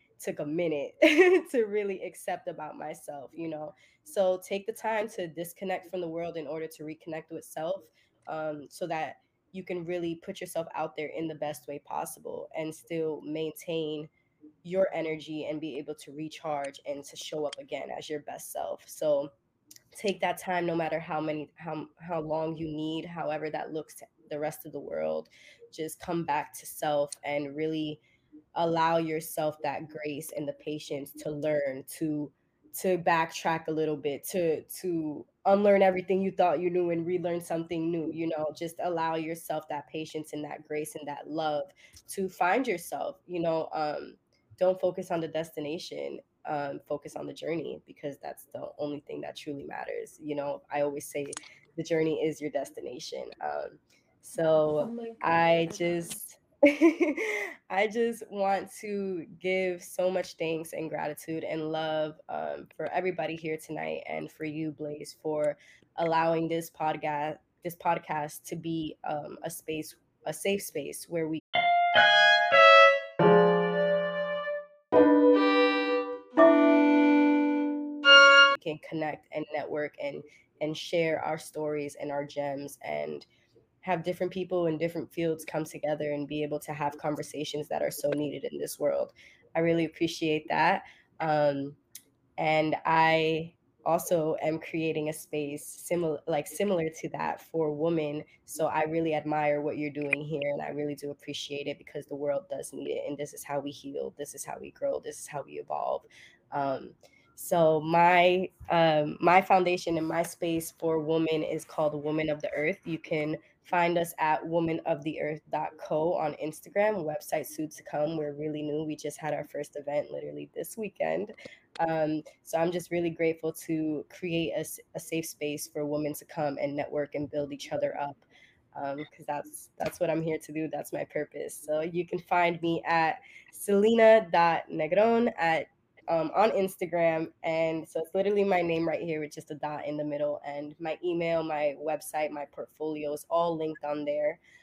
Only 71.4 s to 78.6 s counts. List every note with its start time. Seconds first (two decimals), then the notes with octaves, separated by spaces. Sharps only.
71.55 F5
71.95 D#5 F5 G#5 F#6
72.52 C#5 E5
73.19 F3 G#3 D5
74.92 D4 D#4 B4
75.34 G4
76.37 B3 D4 E4 E5 D6
78.05 C#5 F6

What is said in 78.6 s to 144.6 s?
can connect and network and and share our stories and our gems and have different people in different fields come together and be able to have conversations that are so needed in this world. I really appreciate that. Um, and I also am creating a space similar like similar to that for women. So i really admire what you're doing here and i really do appreciate it because the world does need it and this is how we heal this is how we grow this is how we evolve. Um, so my um, my foundation and my space for women is called Woman of the Earth. You can find us at womanoftheearth.co on Instagram. Website soon to come. We're really new. We just had our first event literally this weekend. Um, so I'm just really grateful to create a, a, safe space for women to come and network and build each other up. Because um, that's that's what I'm here to do. That's my purpose. So you can find me at selina.negron at um, on Instagram. And so it's literally my name right here with just a dot in the middle. And my email, my website, my portfolio is all linked on there.